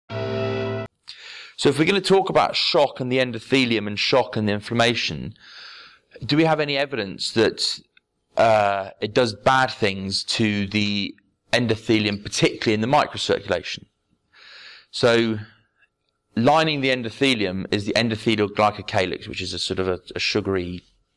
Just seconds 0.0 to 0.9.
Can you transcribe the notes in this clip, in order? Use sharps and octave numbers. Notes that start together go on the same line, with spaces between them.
C2 A2 A#4 B4 E5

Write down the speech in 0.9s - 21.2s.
So if we're going to talk about shock and the endothelium and shock and the inflammation, do we have any evidence that uh, it does bad things to the endothelium, particularly in the microcirculation? So, lining the endothelium is the endothelial glycocalyx, which is a sort of a, a sugary